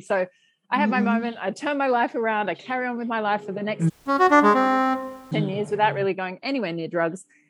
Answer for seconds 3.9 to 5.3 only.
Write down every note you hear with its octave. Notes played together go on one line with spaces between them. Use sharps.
C#4
F#4
D4
G#3
C4